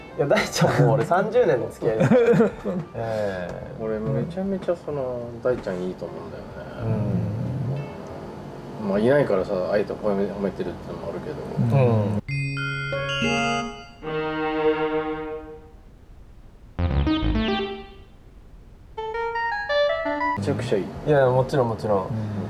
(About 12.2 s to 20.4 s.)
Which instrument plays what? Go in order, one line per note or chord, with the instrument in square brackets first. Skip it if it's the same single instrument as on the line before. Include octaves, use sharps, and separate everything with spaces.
[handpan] C#3 [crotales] C7 D#7
[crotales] F6 F#6
[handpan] C#5
[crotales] F6 F7 F#7
[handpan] A#3 G#4 [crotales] C7 E7
[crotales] D#6 F6 C7
[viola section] D#3
[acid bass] F2
C#2
D#4
G#1
A3
G4
[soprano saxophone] A4
A#4
A#5
G#5
D5
E5
D4
B5